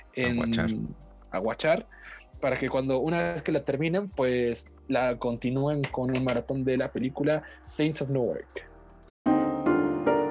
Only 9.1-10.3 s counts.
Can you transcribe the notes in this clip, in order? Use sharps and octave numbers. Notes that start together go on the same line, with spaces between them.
D#2 D3 C4 D#4
D#2 D3 D4 F4
D3 A#4 D5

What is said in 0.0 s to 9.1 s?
en aguachar para que cuando una vez que la terminen pues la continúen con un maratón de la película Saints of Newark.